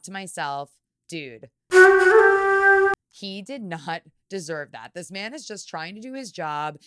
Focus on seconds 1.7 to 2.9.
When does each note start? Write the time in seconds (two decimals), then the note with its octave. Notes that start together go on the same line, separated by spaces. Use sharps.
1.73 F#4
1.85 G4
1.98 F#4
2.11 A4
2.19 G4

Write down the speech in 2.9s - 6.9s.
he did not deserve that. This man is just trying to do his job.